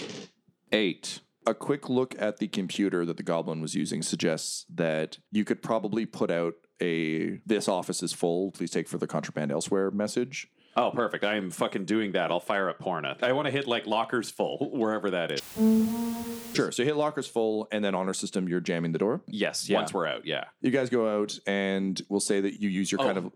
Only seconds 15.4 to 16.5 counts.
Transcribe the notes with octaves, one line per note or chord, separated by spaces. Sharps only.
A3
A#3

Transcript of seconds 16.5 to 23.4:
Sure. So you hit locker's full, and then honor system, you're jamming the door. Yes. Yeah. Once we're out, yeah. You guys go out, and we'll say that you use your oh, kind Oh, of